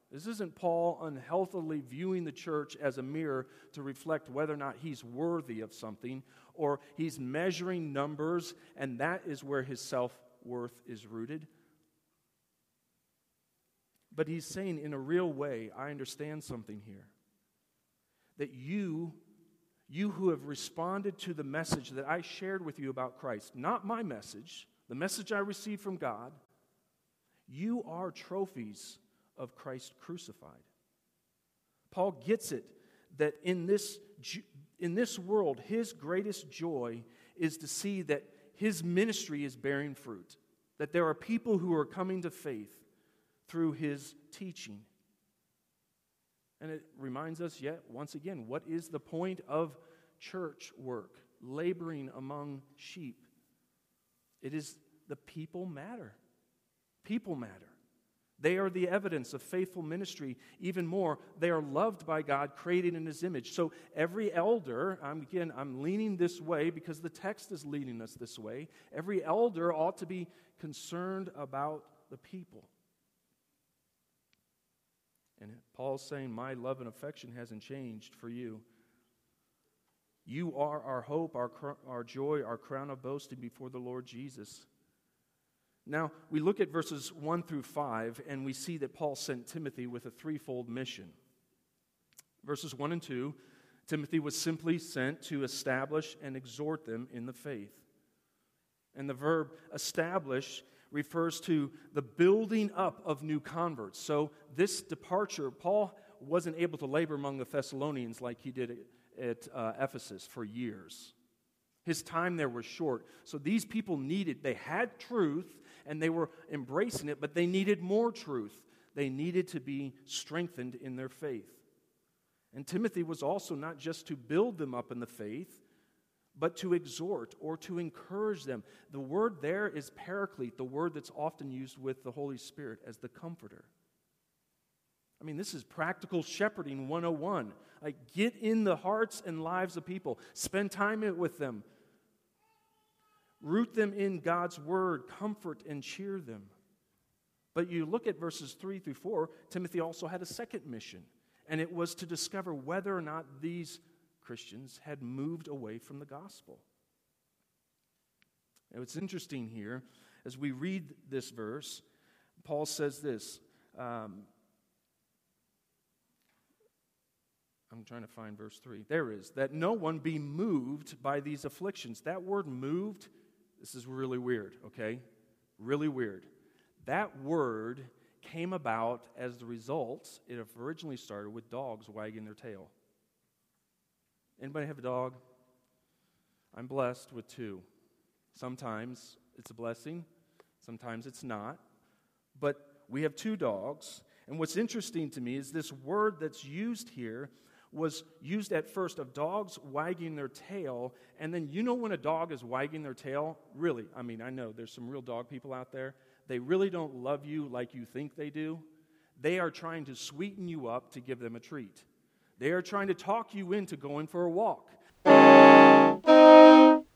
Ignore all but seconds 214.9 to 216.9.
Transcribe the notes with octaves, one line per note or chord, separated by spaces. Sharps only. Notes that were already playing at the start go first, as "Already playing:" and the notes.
D#3 F#3 G#3 C#4 A5
C4 D#4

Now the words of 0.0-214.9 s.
This isn't Paul unhealthily viewing the church as a mirror to reflect whether or not he's worthy of something, or he's measuring numbers, and that is where his self worth is rooted. But he's saying, in a real way, I understand something here. That you, you who have responded to the message that I shared with you about Christ, not my message, the message I received from God, you are trophies of Christ crucified. Paul gets it that in this, in this world, his greatest joy is to see that his ministry is bearing fruit, that there are people who are coming to faith through his teaching. And it reminds us yet once again what is the point of church work, laboring among sheep? It is the people matter. People matter. They are the evidence of faithful ministry. Even more, they are loved by God, created in His image. So every elder, I'm, again, I'm leaning this way because the text is leading us this way. Every elder ought to be concerned about the people. And Paul's saying, My love and affection hasn't changed for you. You are our hope, our, our joy, our crown of boasting before the Lord Jesus. Now, we look at verses 1 through 5, and we see that Paul sent Timothy with a threefold mission. Verses 1 and 2 Timothy was simply sent to establish and exhort them in the faith. And the verb establish refers to the building up of new converts. So, this departure, Paul wasn't able to labor among the Thessalonians like he did at uh, Ephesus for years. His time there was short. So, these people needed, they had truth and they were embracing it, but they needed more truth. They needed to be strengthened in their faith. And Timothy was also not just to build them up in the faith, but to exhort or to encourage them. The word there is paraclete, the word that's often used with the Holy Spirit as the comforter. I mean, this is practical shepherding 101. Like, get in the hearts and lives of people, spend time with them, root them in God's word, comfort and cheer them. But you look at verses 3 through 4, Timothy also had a second mission, and it was to discover whether or not these Christians had moved away from the gospel. Now, it's interesting here, as we read this verse, Paul says this. Um, I'm trying to find verse 3. There is, that no one be moved by these afflictions. That word moved, this is really weird, okay? Really weird. That word came about as the result, it originally started with dogs wagging their tail. Anybody have a dog? I'm blessed with two. Sometimes it's a blessing, sometimes it's not. But we have two dogs. And what's interesting to me is this word that's used here was used at first of dogs wagging their tail. And then, you know, when a dog is wagging their tail, really, I mean, I know there's some real dog people out there. They really don't love you like you think they do. They are trying to sweeten you up to give them a treat. They are trying to talk you into going for a walk.